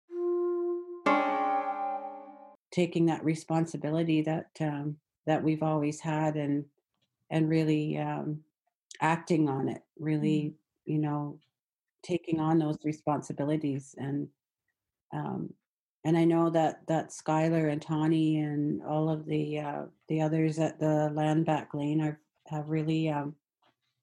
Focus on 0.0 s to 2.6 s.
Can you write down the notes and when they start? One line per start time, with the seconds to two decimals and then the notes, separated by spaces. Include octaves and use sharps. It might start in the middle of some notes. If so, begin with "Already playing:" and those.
0.10 F4
1.06 G#3 C#4 D4 C#5 G5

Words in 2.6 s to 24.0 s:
taking that responsibility that um, that we've always had and and really um, acting on it really mm-hmm. you know taking on those responsibilities and um, and I know that that Skylar and Tawny and all of the uh, the others at the land back lane are have really, um,